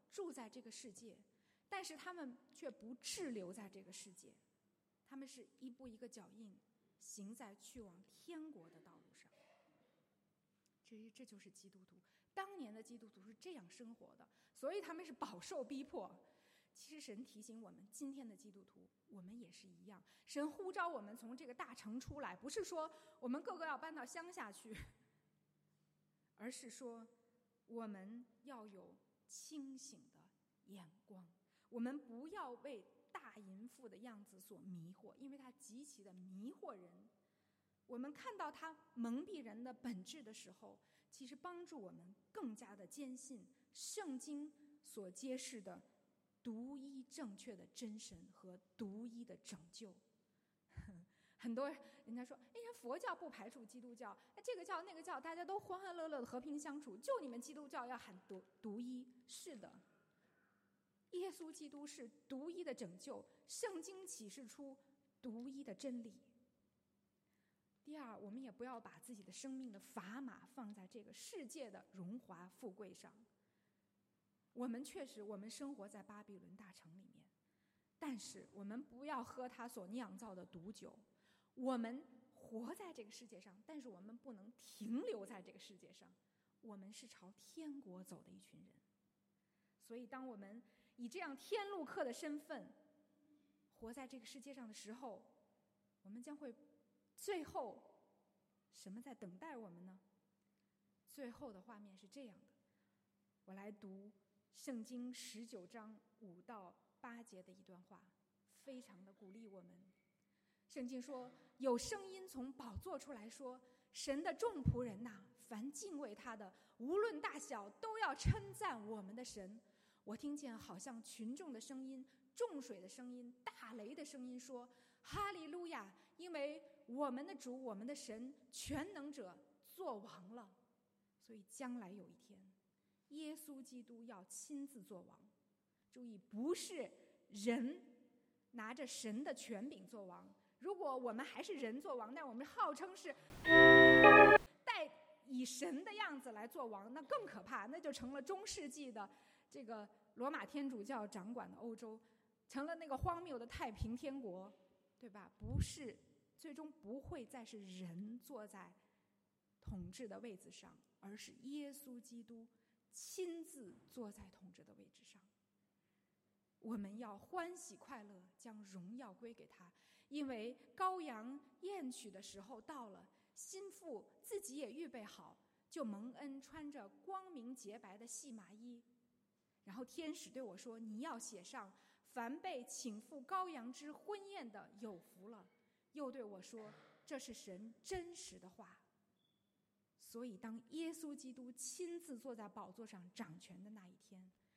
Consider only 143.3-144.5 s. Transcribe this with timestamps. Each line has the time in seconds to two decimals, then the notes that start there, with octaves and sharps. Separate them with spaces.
143.47 C3 E4 A#6
144.04 G#4 D5 G#5